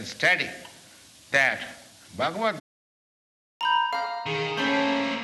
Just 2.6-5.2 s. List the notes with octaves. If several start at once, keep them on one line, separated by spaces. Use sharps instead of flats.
A#5 B5 G6
F5 A#5 F6
D#3 G#4
A3 A#3 C#4 C5 A5 B5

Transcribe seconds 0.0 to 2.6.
study that Bhagavad